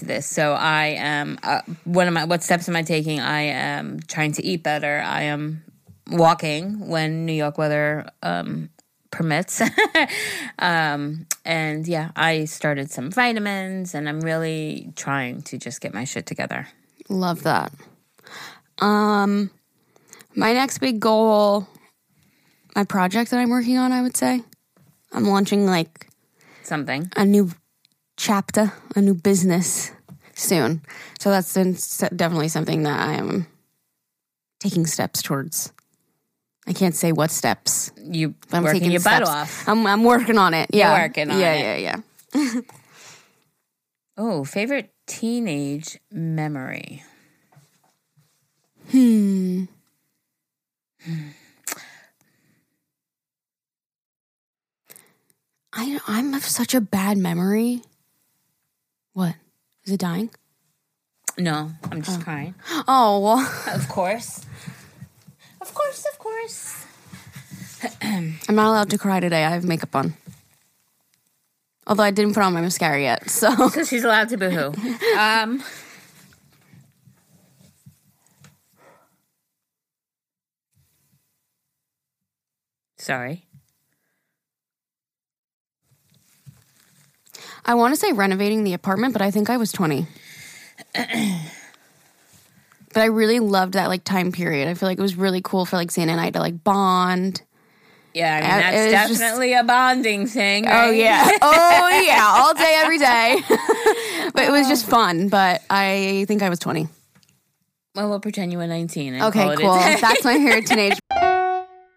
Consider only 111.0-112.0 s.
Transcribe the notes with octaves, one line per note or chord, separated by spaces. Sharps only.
G5
F5
F#4